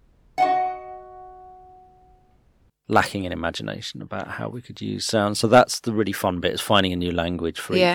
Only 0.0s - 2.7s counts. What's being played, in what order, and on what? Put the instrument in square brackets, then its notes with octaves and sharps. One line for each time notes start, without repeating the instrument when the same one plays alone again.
[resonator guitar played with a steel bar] F#4 D#5 F#5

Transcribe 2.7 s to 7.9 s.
lacking in imagination about how we could use sound. So that's the really fun bit is finding a new language for Yeah.